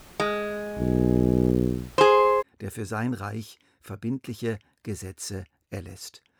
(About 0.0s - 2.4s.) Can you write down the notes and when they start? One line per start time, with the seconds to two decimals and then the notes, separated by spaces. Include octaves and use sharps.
0.20 G#3
0.79 B1
1.98 G#4 C5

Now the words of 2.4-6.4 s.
der für sein Reich verbindliche Gesetze erlässt.